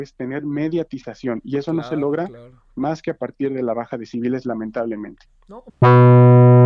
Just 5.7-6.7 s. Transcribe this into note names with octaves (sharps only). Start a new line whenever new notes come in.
B2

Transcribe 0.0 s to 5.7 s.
es tener mediatización y eso no se logra más que a partir de la baja de civiles, lamentablemente. No,